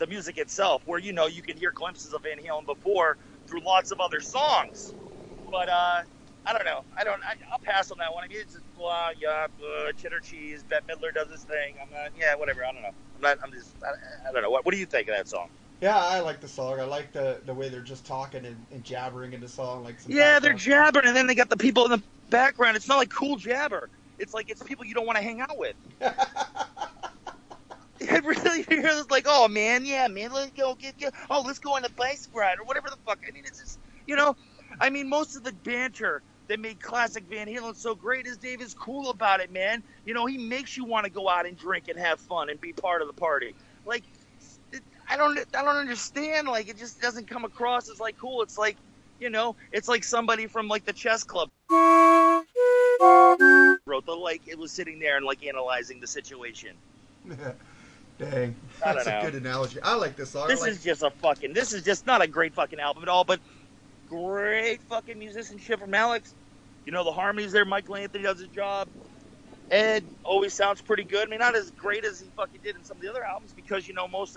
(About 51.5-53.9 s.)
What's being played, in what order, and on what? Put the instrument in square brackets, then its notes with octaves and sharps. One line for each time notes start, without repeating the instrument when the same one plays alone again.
[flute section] E4 C#6
B4
F4 C5 F#5 C#6
C#4 F#4 G6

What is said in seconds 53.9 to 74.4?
wrote the like it was sitting there and like analyzing the situation. Dang, that's a good analogy. I like this song. This like- is just a fucking. This is just not a great fucking album at all, but great fucking musicianship from Alex. You know the harmonies there. Michael Anthony does his job. Ed always sounds pretty good. I mean, not as great as he fucking did in some of the other albums because you know most